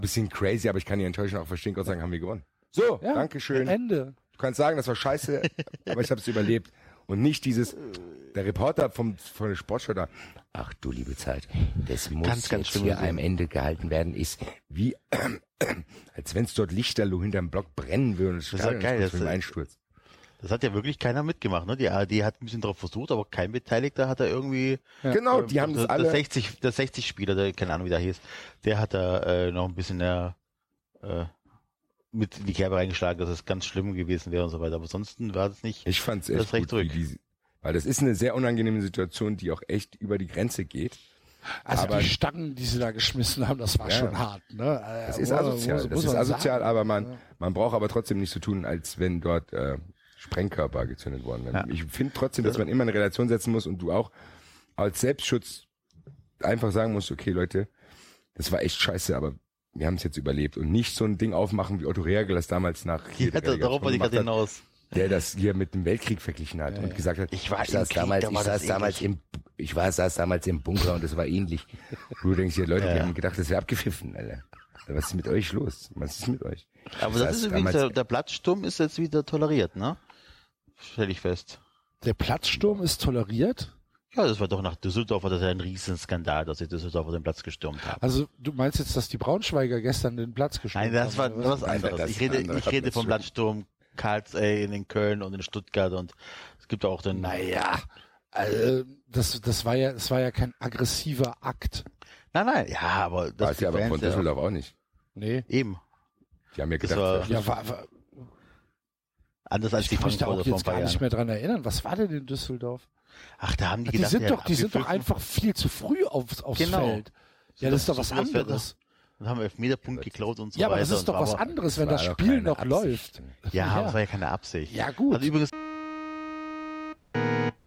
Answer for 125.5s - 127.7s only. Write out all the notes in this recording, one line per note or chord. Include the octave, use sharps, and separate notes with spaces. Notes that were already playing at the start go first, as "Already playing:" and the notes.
D#4
A#2 D#3 B3 G#4 A#4 F#5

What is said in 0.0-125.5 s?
bisschen crazy, aber ich kann die Enttäuschung auch verstehen. Gott sei Dank haben wir gewonnen. So, ja, Dankeschön. Ende. Du kannst sagen, das war scheiße, aber ich habe es überlebt. Und nicht dieses, der Reporter vom, von der Sportschau da, ach du liebe Zeit, das muss Ganz, ganz jetzt hier am Ende gehalten werden, ist wie, als wenn es dort Lichterloh hinterm Block brennen würde. und ist ja geil, Das das- ist ein Einsturz. Das hat ja wirklich keiner mitgemacht, ne? Die ARD hat ein bisschen drauf versucht, aber kein Beteiligter hat da irgendwie. Genau, die haben der, das alle. Der 60, der 60 Spieler, der keine Ahnung wie der hieß, der hat da äh, noch ein bisschen mehr äh, mit in die Kerbe reingeschlagen, dass es ganz schlimm gewesen wäre und so weiter. Aber ansonsten war das nicht. Ich fand's Das echt recht gut, die, weil das ist eine sehr unangenehme Situation, die auch echt über die Grenze geht. Also Aber- die Stangen, die sie da geschmissen haben, das war Ja. schon hart. Ne? Das ist asozial, das ist asozial, aber man, man braucht aber trotzdem nicht so tun, als wenn dort äh, Sprengkörper gezündet worden wären. Ja. Ich finde trotzdem, dass man immer eine Relation setzen muss und du auch als Selbstschutz einfach sagen musst, okay Leute, das war echt scheiße, aber wir haben es jetzt überlebt und nicht so ein Ding aufmachen wie Otto Reagel das damals nach Ja, der darauf wollte ich gerade hinaus. der das hier mit dem Weltkrieg verglichen hat und gesagt hat, Ich war im saß Krieg, damals, da ich war das saß damals im, ich war, saß damals im Bunker und es war ähnlich. Du denkst dir, Leute, Ja, wir ja. haben gedacht, das wäre abgepfiffen, Alter. Was ist mit euch los? Was ist mit euch? Aber Ich das ist übrigens, der, der Platzsturm ist jetzt wieder toleriert, ne? Stell ich fest. Der Platzsturm ist toleriert. Ja, das war doch nach Düsseldorf, war das ja ein Riesenskandal, dass sie Düsseldorfer den Platz gestürmt haben. Also du meinst jetzt, dass die Braunschweiger gestern den Platz gestürmt Nein, das war haben? oder was Nein, anderes. das ich rede, andere ich rede vom Platzsturm Karls, in Köln und in Stuttgart und es gibt auch den, Naja, also, das, das war ja, das war ja kein aggressiver Akt. nein, nein, ja, aber das Weiß ja aber die von ja- Düsseldorf auch nicht. Nee. Eben. Die haben ja Das gedacht, war- ja, war, war, Anders als ich die kann mich da auch jetzt gar nicht mehr dran erinnern. Was war denn in Düsseldorf? Ach, da haben die Die, gedacht, sind ja, doch, die sind doch einfach viel zu früh aufs, aufs Genau. Feld. Ja, das ist doch was anderes. und haben Elfmeterpunkt geklaut und so Ja, aber weiter. das ist doch was anderes, wenn das Spiel noch Absicht. läuft. Ja, Ja. das war ja keine Absicht. Ja, gut. Also übrigens